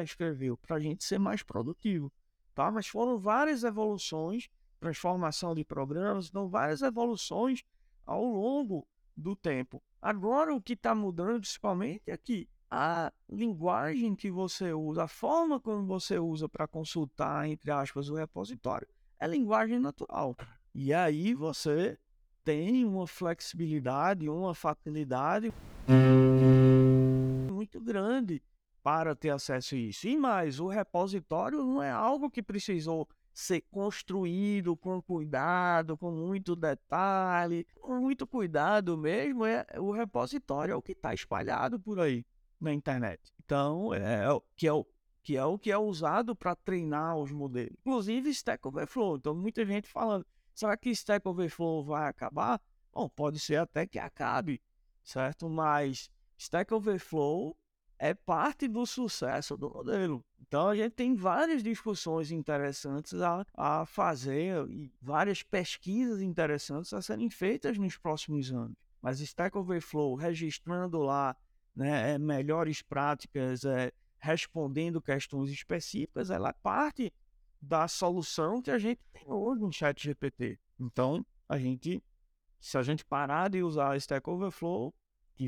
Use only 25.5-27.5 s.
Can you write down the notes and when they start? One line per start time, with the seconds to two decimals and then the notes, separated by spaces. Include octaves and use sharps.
25.89 C3
26.39 C3